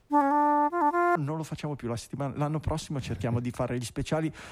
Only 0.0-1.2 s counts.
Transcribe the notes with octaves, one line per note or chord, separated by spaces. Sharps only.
D4
C#4
D4
F4
D4
F4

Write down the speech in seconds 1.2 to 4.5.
Non lo facciamo più la settimana. L'anno prossimo cerchiamo di fare gli speciali